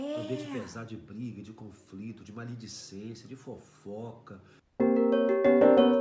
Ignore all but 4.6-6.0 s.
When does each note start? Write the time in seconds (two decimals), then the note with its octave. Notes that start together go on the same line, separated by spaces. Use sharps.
4.80 A#3 C4 G4
4.96 A#4
5.12 C#5
5.29 G4
5.44 B3 C#4 G4
5.61 C4 D4 A#4
5.77 B3 C#4 C#5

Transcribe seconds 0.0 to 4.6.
Um ambiente pesado de briga, de conflito, de maledicência, de fofoca,